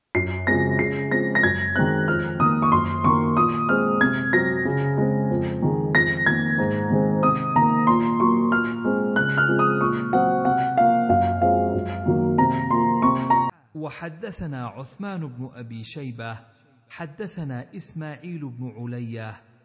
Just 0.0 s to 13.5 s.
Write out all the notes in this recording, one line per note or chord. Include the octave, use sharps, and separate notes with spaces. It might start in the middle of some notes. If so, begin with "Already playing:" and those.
F#2 C7
C#3 F3 G#3 C4 A#6
C#3 C7
F3 G#3 C4 A#6
A#6
F#2 G#6
D#3 G#3 C4 F#6
F2 F6
D#3 A#3 D#6
C#6
F#2 C6
D#3 A#3 C#6
A#2 D#6
G#3 C4 F6
C3 G#6
F#3 C4 A#6
C#3
G#3 C4
F2
D#3 G#3
F2 A#6
D#3 A#3 G#6
G#2
D#3 G#3 C4
C3 D#6
D#3 A#3 A#5
A#2 C6
F#3 A#3 C#6
A#2 F6
G#3 C4
C#3 F#6
F6
F3 G#3 C4
D#6
A#2 C#6
F#3 C4 F#5
C3 F#5
F3 A#3 F5
F#2 F5
F3 G#3 C4 F5
F#2
D#3 F#3 A#3
C3 A#5
F3 A#3 C6
C3 C#6
A#5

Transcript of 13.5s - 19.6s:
وحدثنا عثمان بن أبي شيبة حدثنا إسماعيل بن علية